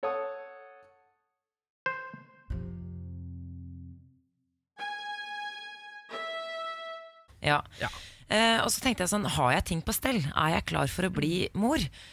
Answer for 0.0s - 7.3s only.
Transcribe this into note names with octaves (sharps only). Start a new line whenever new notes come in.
A4 C#5 F#5 A5 D#6
C5
F2 C3
G#5
E5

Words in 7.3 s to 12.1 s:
Ja. Ja. Eh, og så tenkte jeg sånn, har jeg ting på stell? Er jeg klar for å bli mor?